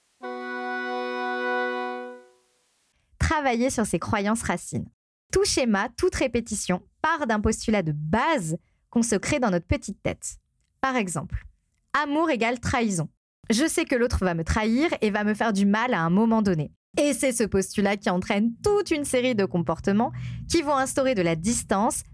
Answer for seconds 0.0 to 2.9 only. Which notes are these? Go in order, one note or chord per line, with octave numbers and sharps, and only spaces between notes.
B3 F#4 B4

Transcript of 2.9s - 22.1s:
travailler sur ses croyances racines. Tout schéma, toute répétition part d'un postulat de base qu'on se crée dans notre petite tête. Par exemple, amour égale trahison. Je sais que l'autre va me trahir et va me faire du mal à un moment donné. Et c'est ce postulat qui entraîne toute une série de comportements qui vont instaurer de la distance,